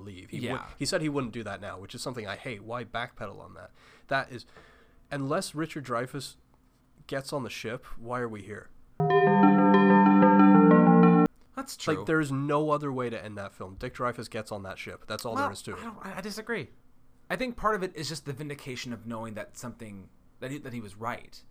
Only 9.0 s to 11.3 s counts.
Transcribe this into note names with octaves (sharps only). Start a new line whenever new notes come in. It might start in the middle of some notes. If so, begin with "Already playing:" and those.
Already playing: D#3
G4
G3
D4
G3
G4
G3
D4
G3
D4
F3
A#3
F3
D4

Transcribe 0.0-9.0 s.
leave. He, would, Yeah. he said he wouldn't do that now, which is something I hate. Why backpedal on that? That is, unless Richard Dreyfuss gets on the ship, why are we here?